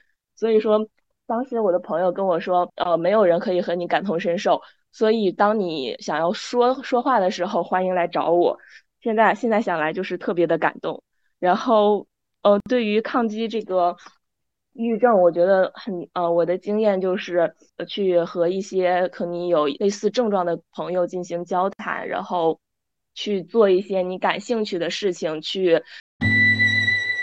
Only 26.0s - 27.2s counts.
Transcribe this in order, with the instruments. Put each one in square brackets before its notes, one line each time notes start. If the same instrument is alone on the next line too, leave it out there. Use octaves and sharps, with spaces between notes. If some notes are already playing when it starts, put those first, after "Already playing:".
[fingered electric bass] G#2 A3 C4 [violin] B6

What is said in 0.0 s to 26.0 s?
所以说，当时我的朋友跟我说，呃，没有人可以和你感同身受。所以，当你想要说说话的时候，欢迎来找我。现在，现在想来就是特别的感动。然后，呃，对于抗击这个抑郁症，我觉得很，呃，我的经验就是去和一些可能有类似症状的朋友进行交谈，然后去做一些你感兴趣的事情，去，